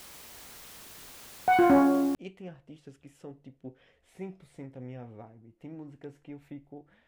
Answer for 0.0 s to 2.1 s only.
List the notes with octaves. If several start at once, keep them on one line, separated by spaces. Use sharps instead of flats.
F#5
F4
C#4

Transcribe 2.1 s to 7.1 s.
E tem artistas que são tipo 100% a minha vibe. Tem músicas que eu fico,